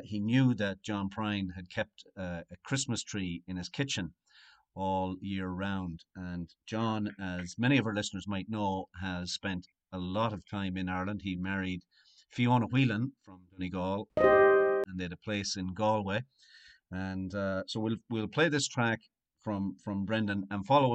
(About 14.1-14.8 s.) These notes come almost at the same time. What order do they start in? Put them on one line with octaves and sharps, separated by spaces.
D#5 C5 G4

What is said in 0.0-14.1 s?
he knew that John Prine had kept uh, a Christmas tree in his kitchen all year round. And John, as many of our listeners might know, has spent a lot of time in Ireland. He married Fiona Whelan from Donegal,